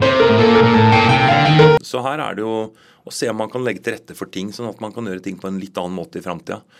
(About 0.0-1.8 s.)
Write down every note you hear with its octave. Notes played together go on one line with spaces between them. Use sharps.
C3 C5
A#4
A2
A#2 A4
A#4
A#2
A2 A5
A#2 G5
C3 G5
D3 F5
D#3 G5
A#4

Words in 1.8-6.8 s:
Så her er det jo å se om man kan legge til rette for ting, sånn at man kan gjøre ting på en litt annen måte i framtida.